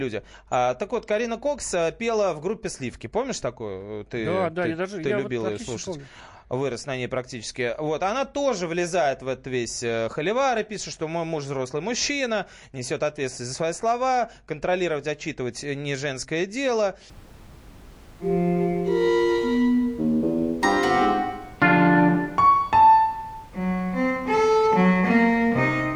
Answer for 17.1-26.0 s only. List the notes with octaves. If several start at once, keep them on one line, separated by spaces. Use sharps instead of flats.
F3 G4
F4 A#4 B5
B3
D#2
E2
G2 C4 F4 G4 A#5
G1 F#4
G#2
D3 F3 D4 F4 G4
C#6
A5
F#3
C4
A4
F#3
A#3 A#4
C3 D#4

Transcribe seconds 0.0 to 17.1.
люди. А, Так вот, Карина Кокс э, пела в группе Сливки. Помнишь такую? Ты, Да, да, ты, я даже- ты я вот любила ее отлично слушать. помню. Вырос на ней практически. Вот, она тоже влезает в этот весь э, холивар и пишет, что мой муж взрослый мужчина, несет ответственность за свои слова, контролировать, отчитывать э, не женское дело,